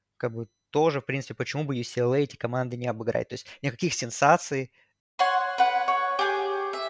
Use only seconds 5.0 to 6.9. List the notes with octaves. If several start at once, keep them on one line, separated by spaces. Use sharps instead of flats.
C#5 F#5 C6
B4 F#5
C#5
G4 G#4
E5